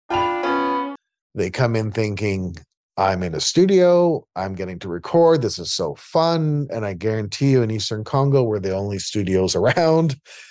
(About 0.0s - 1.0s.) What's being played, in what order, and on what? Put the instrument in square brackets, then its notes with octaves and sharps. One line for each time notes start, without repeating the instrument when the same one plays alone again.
[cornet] D4 [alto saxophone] F4 [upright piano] G5 B5 F7
[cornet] B3 [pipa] C#4 [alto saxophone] F4